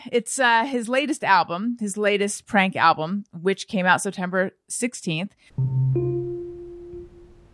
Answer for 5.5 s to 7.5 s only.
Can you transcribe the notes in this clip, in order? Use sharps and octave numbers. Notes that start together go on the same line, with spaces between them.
C3
F4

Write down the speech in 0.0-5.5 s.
It's uh, his latest album, his latest prank album, which came out September 16th.